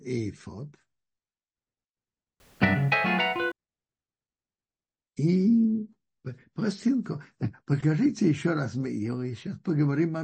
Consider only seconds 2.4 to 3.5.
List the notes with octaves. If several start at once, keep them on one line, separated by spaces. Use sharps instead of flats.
C2 G2 F#3 D4 A#4 E5
C#3
A4 C5 C#5 D#5 E5 G#5
F#3 A3 B3 F4 F#4 G#4
B4 E5 F#5 A#5
F4 B4